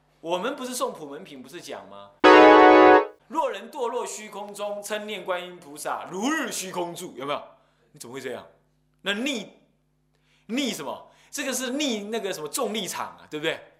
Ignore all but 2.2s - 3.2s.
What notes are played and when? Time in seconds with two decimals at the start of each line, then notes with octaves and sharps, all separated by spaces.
2.24 D#4 F#4 G#4 A4 B4 C#5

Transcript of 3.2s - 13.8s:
若人堕落虚空中，称念观音菩萨，如日虚空住，有没有？你怎么会这样？那逆逆什么？这个是逆那个什么重力场啊，对不对？